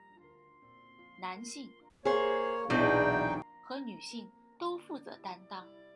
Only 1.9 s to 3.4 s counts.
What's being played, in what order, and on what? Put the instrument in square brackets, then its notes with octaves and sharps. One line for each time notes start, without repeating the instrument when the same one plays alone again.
[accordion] A#3 C#5 [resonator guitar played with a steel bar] G#4 C5
[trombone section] B1 E2 [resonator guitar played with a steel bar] A#2 F#3 D4 [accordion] D#4 G5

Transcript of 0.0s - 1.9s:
男性